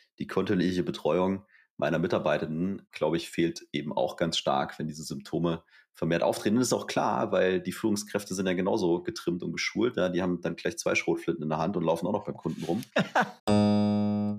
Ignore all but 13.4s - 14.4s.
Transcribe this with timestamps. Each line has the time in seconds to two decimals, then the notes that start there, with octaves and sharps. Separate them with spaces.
13.48 G#2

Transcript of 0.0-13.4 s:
die kontinuierliche Betreuung meiner Mitarbeitenden, glaube ich, fehlt eben auch ganz stark, wenn diese Symptome vermehrt auftreten. Das ist auch klar, weil die Führungskräfte sind ja genauso getrimmt und geschult. Ja, die haben dann gleich zwei Schrotflinten in der Hand und laufen auch noch beim Kunden rum